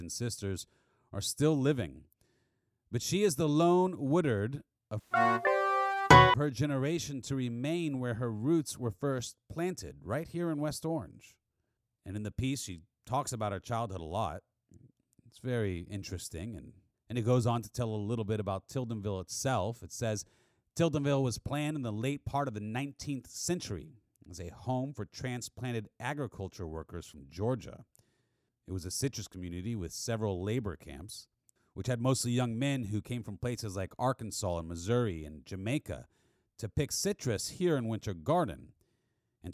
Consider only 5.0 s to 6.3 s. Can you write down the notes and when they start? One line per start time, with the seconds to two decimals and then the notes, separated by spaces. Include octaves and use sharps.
5.14 A#2 F#4 F5
5.45 G4 C5 D5
6.10 D#2 B2 F#4 B4 C#5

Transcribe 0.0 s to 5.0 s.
and sisters are still living, but she is the lone Woodard of